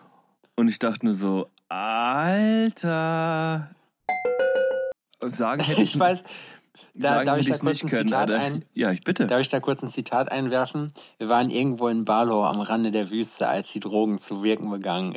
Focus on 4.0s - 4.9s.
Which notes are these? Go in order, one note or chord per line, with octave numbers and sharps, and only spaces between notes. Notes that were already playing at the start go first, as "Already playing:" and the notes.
F#5
B4
C5
C5
C5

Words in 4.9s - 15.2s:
sagen hätte ich, Ich weiß, da, sagen darf ich da kurz ein Zitat Alter. ein, Ja, ich bitte. Darf ich da kurz ein Zitat einwerfen? Wir waren irgendwo in Barlow am Rande der Wüste, als die Drogen zu wirken begannen.